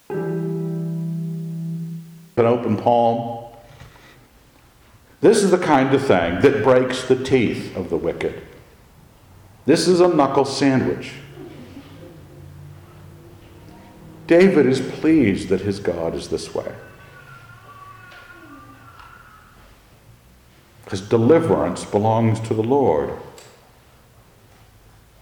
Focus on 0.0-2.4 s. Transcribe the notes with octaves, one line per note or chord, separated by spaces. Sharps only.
E3 G3 G4 G#4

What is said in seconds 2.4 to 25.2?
an open palm? This is the kind of thing that breaks the teeth of the wicked. This is a knuckle sandwich. David is pleased that his God is this way. Because deliverance belongs to the Lord.